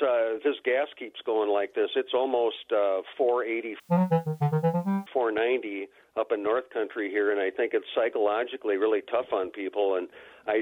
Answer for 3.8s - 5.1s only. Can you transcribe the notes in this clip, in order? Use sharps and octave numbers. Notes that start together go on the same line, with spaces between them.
F3
F#3
E3
D#3
D3
D#3
E3
F3
G3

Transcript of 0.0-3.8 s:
uh, this gas keeps going like this. It's almost uh, 480,